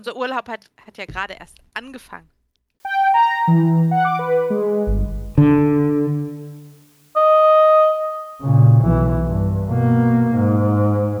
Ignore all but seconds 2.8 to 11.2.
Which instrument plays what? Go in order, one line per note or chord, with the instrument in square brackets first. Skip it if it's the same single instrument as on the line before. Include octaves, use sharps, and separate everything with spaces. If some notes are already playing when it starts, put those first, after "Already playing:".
[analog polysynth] G5
A#5
E3
F#5
D6
B4
G#3
G1
[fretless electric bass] D3
[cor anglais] D#5
[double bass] A#2 C#3
B1 E3
G2
B2 A#3
G#2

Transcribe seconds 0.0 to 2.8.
Unser Urlaub hat, hat ja gerade erst angefangen.